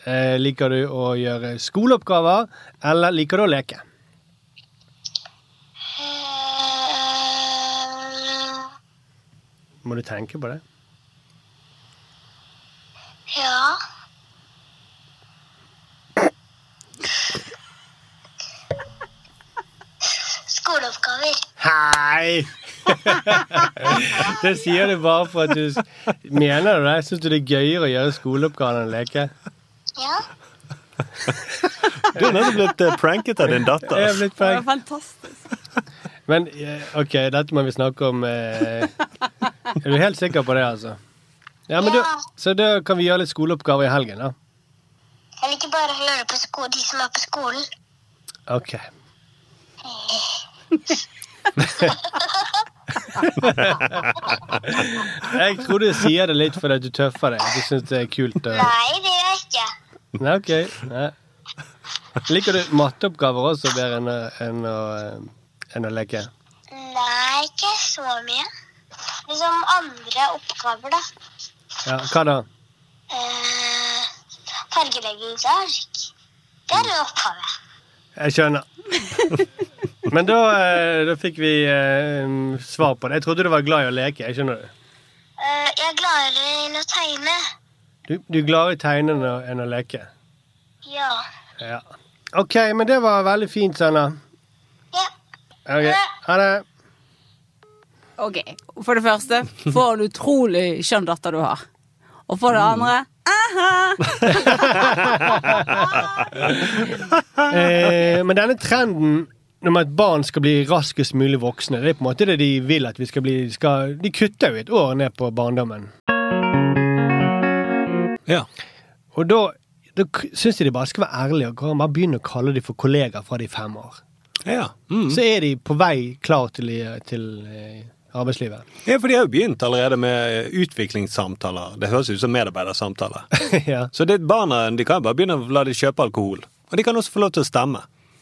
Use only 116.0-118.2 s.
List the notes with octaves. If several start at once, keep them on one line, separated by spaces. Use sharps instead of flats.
A#3 C#5
F#3
A#4
C#3
C#3 G#4
A#3
F#4
F#3
C#4 F#4
A#3
F3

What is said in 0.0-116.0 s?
Eh, liker du å gjøre skoleoppgaver, eller liker du å leke? Må du tenke på det? Ja. Skoleoppgaver. Hei! det sier du bare for at du Mener du det? Syns du det er gøyere å gjøre skoleoppgaver enn å leke? Ja. Du er nettopp blitt eh, pranket av din datter. Jeg er blitt Det var fantastisk. Men eh, OK, dette må vi snakke om eh, Er du helt sikker på det, altså? Ja, men Ja. Du, så da kan vi gjøre litt skoleoppgaver i helgen, da. Jeg liker bare å høre på sko de som er på skolen. OK. Jeg tror du sier det litt fordi du tøffer deg. Du syns det er kult. Og... Nei, det gjør jeg ikke. Nei, ok. Nei. Liker du matteoppgaver også bedre enn å, enn å, eh, enn å leke? Nei, ikke så mye. Liksom andre oppgaver, da. Ja, hva da? Eh, fargeleggingsark. Det er en oppgave. Jeg skjønner. Men da, eh, da fikk vi eh, svar på det. Jeg trodde du var glad i å leke. Jeg skjønner det. Eh, jeg er gladere enn å tegne. Du, du er gladere i å tegne enn å, leke? Ja. Ja. OK, men det var veldig fint, Sanna. Ja. Ok, Ha det. Ok, For det første, for en utrolig skjønn datter du har. Og for det andre Eh, men denne trenden om et barn skal bli raskest mulig voksne, det er på en måte det de vil at vi skal bli. Skal, de kutter jo et år ned på barndommen.